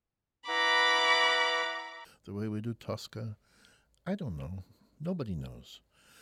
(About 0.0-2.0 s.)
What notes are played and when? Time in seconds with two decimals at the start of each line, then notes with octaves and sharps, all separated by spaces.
0.48 E4 B4 F#5 A#5 B5 D6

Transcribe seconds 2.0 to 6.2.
the way we do Tosca? I don't know. Nobody knows.